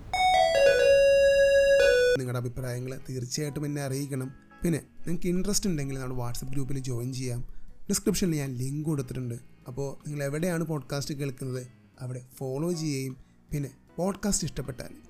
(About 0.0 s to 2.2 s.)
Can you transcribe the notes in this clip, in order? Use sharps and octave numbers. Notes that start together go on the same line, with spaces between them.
F#5
E5
C#5
B4
C#5
B4